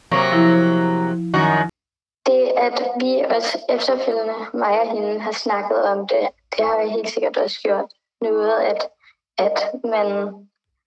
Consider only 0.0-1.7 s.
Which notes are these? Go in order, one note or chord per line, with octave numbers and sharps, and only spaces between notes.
C3 F#3 A#3 C#6
F3 E4
F#2 D#3 F#4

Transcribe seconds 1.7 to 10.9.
det, at vi også efterfølgende, mig og hende, har snakket om det, det har vi helt sikkert også gjort noget, at, at man